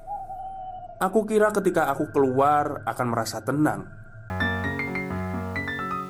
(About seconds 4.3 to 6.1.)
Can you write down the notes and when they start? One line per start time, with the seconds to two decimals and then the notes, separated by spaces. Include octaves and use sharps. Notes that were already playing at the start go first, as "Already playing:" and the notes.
Already playing: F#2
4.40 A#3 A6
4.64 C#3 A#6
4.79 C7
4.87 F#3
4.95 C7
5.10 F#2
5.34 A#3
5.56 C#3 B6
5.68 A6
5.79 F#3 E6
5.91 D#6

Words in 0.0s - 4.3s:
Aku kira ketika aku keluar akan merasa tenang